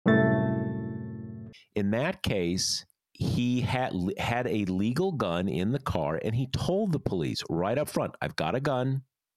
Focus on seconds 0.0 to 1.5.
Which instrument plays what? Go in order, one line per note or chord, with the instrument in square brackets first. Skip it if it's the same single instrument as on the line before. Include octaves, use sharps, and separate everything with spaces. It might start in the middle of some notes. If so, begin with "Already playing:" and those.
[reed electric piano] C2 F#2 A2 A3 A6